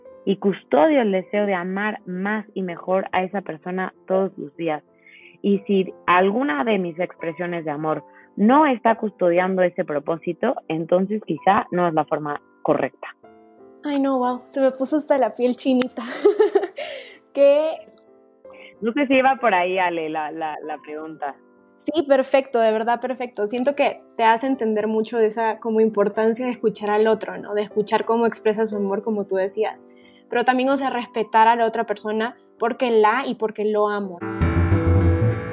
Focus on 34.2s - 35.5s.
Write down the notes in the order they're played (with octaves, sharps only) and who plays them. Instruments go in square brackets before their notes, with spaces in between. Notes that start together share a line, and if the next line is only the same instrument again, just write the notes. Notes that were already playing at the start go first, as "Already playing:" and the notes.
Already playing: [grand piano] A2 G3
[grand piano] A1 [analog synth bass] E2
[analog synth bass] F2
[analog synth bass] G2 [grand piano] E3
[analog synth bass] F2
G2
[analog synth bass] F2 [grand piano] E3
[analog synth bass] A2
[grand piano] E3